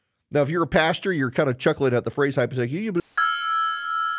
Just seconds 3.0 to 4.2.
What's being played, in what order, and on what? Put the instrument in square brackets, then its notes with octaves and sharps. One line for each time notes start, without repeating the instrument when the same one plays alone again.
[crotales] E6 F6 G#6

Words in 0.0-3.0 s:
Now, if you're a pastor, you're kind of chuckling at the phrase hypostatic union, but